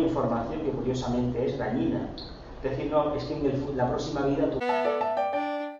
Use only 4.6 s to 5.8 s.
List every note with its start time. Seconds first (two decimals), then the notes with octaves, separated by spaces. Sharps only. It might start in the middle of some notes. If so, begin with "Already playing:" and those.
Already playing: B3
4.69 E5 A5
4.84 A4 D5
5.01 E5 A5
5.17 D5 G5
5.33 D4 D5 G5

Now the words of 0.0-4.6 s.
información que curiosamente es dañina. Decir, no, es que en la próxima vida tú